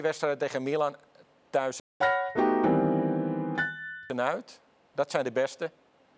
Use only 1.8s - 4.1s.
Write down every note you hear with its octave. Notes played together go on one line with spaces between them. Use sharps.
C#5 F#5 B5 F6 A#6
A3 B3 D#4 F#4 G4
D#3 E3 G3 B3 C4
F#6 A6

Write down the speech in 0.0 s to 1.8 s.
wedstrijden tegen Milan, thuis